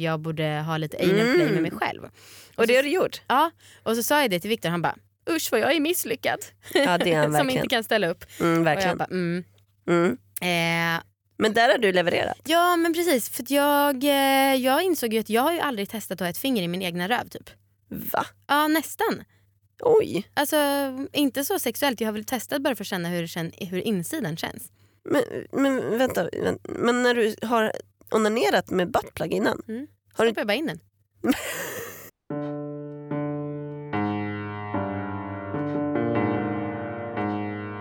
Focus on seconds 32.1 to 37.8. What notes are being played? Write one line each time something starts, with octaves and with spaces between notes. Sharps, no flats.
D3
D3
G#2
G2
D3
D3
A#2
G#2
G#2
G#2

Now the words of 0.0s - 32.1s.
jag borde ha lite anal play med mig själv. Och det har du gjort? Ja, och så sa jag det till Viktor han bara usch vad jag är misslyckad. Ja det är han Som verkligen. inte kan ställa upp. Mm, Och jag verkligen. bara mm. Mm. Eh, Men där har du levererat. ja men precis för jag, eh, jag insåg ju att jag har ju aldrig testat att ha ett finger i min egna röv typ. Va? Ja nästan. Oj. Alltså inte så sexuellt, jag har väl testat bara för att känna hur, hur insidan känns. Men, men vänta, vänta, men när du har onanerat med buttplug innan? Mm. Har du- Stoppar jag bara in den.